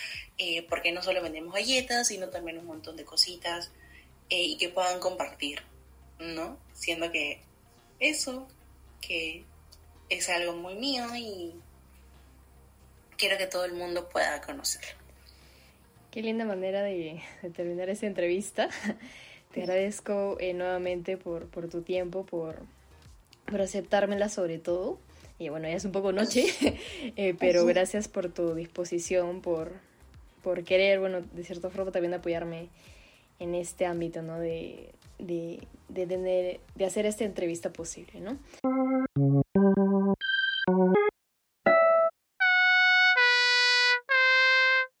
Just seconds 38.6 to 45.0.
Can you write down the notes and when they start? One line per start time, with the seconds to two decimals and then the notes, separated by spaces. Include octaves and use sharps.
38.64 C4
39.16 C#3
39.55 G3
39.77 G3
40.21 G6
40.68 F#3
40.95 G#4
41.66 E5
42.41 F#5
43.17 B4
44.10 C5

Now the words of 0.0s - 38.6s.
eh, porque no solo vendemos galletas, sino también un montón de cositas eh, y que puedan compartir, ¿no? Siendo que eso, que es algo muy mío y quiero que todo el mundo pueda conocerlo. Qué linda manera de, terminar esta entrevista. Te agradezco eh, nuevamente por, por tu tiempo, por, por aceptármela sobre todo. Y bueno, ya es un poco noche, eh, pero gracias por tu disposición, por, por querer, bueno, de cierta forma también apoyarme en este ámbito, ¿no? De, de, de, tener, de hacer esta entrevista posible, ¿no?